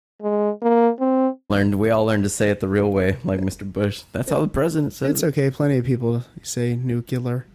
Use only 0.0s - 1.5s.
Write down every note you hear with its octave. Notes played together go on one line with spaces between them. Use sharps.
G#3
A#3
C4